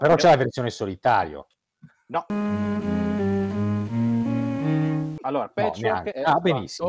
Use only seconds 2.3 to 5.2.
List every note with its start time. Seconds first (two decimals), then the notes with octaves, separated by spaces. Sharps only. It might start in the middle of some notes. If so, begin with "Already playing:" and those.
Already playing: G#3
2.48 G2
2.83 F2 G#3
3.18 G2 G3
3.54 G#2 G#3
3.90 A#2 A#3
4.25 A#2 C#4
4.60 D#3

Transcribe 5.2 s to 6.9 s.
allora, No, Patchwork è ah, benissimo,